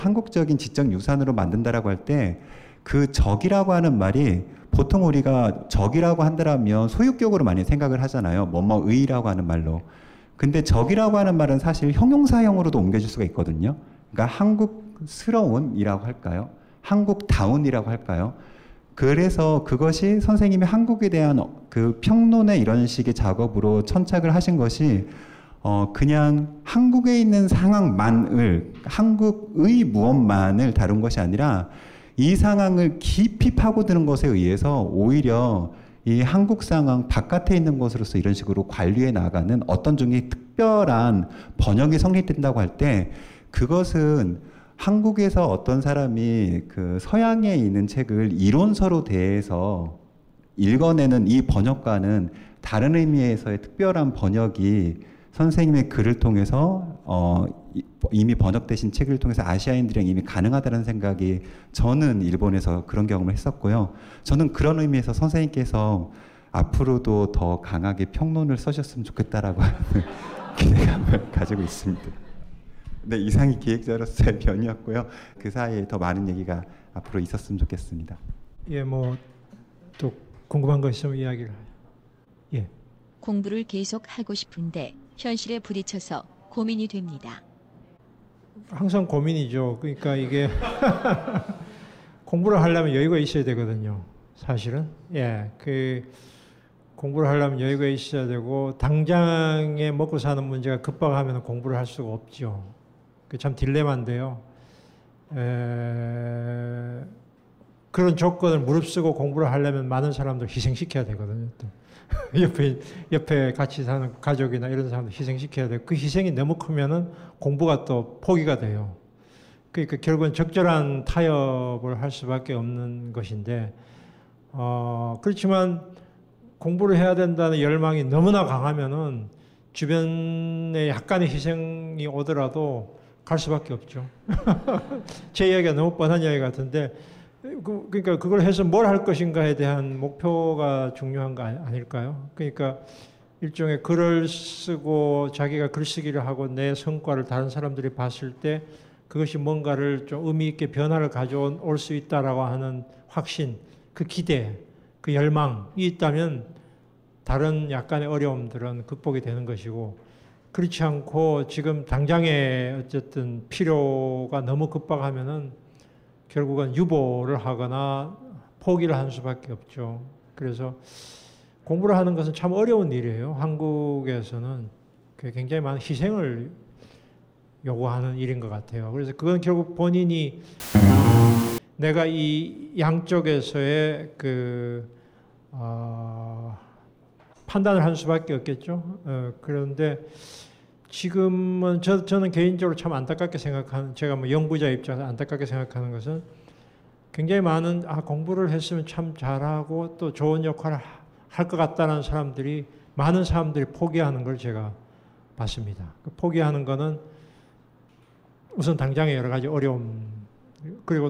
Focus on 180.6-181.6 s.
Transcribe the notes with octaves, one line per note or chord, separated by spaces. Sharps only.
G#2
G2
C3
C#3
A#2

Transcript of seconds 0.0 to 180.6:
한국적인 지적 유산으로 만든다라고 할때그 적이라고 하는 말이 보통 우리가 적이라고 한다면 소유격으로 많이 생각을 하잖아요. 뭐뭐의라고 하는 말로. 근데 적이라고 하는 말은 사실 형용사형으로도 옮겨질 수가 있거든요. 그러니까 한국스러운이라고 할까요? 한국다운이라고 할까요? 그래서 그것이 선생님이 한국에 대한 그 평론의 이런 식의 작업으로 천착을 하신 것이 어, 그냥 한국에 있는 상황만을, 한국의 무엇만을 다룬 것이 아니라 이 상황을 깊이 파고드는 것에 의해서 오히려 이 한국 상황 바깥에 있는 것으로서 이런 식으로 관리해 나가는 어떤 종의 특별한 번역이 성립된다고 할때 그것은 한국에서 어떤 사람이 그 서양에 있는 책을 이론서로 대해서 읽어내는 이 번역과는 다른 의미에서의 특별한 번역이 선생님의 글을 통해서 어, 이미 번역되신 책을 통해서 아시아인들이랑 이미 가능하다는 생각이 저는 일본에서 그런 경험을 했었고요. 저는 그런 의미에서 선생님께서 앞으로도 더 강하게 평론을 써셨으면 좋겠다라고 하는 기대감을 가지고 있습니다. 네, 이상이 기획자로서의 변이었고요. 그 사이에 더 많은 얘기가 앞으로 있었으면 좋겠습니다. 예, 뭐또 궁금한 거 있으면 이야기를. 예. 공부를 계속 하고 싶은데 현실에 부딪혀서 고민이 됩니다. 항상 고민이죠. 그러니까 이게 공부를 하려면 여유가 있어야 되거든요. 사실은. 예. 그 공부를 하려면 여유가 있어야 되고 당장에 먹고 사는 문제가 급박하면 공부를 할 수가 없죠. 그참 딜레마인데요. 에... 그런 조건을 무릅쓰고 공부를 하려면 많은 사람들 희생시켜야 되거든요. 또. 옆에 옆에 같이 사는 가족이나 이런 사람들 희생시켜야 돼. 그 희생이 너무 크면은 공부가 또 포기가 돼요. 그러니까 결국은 적절한 타협을 할 수밖에 없는 것인데, 어, 그렇지만 공부를 해야 된다는 열망이 너무나 강하면은 주변에 약간의 희생이 오더라도 갈 수밖에 없죠. 제 이야기가 너무 뻔한 이야기 같은데, 그, 그러니까 그걸 해서 뭘할 것인가에 대한 목표가 중요한 거 아닐까요? 그러니까 일종의 글을 쓰고 자기가 글쓰기를 하고 내 성과를 다른 사람들이 봤을 때 그것이 뭔가를 좀 의미 있게 변화를 가져올 수 있다라고 하는 확신, 그 기대, 그 열망이 있다면 다른 약간의 어려움들은 극복이 되는 것이고 그렇지 않고 지금 당장에 어쨌든 필요가 너무 급박하면은 결국은 유보를 하거나 포기를 한 수밖에 없죠. 그래서 공부를 하는 것은 참 어려운 일이에요. 한국에서는 굉장히 많은 희생을 요구하는 일인 것 같아요. 그래서 그건 결국 본인이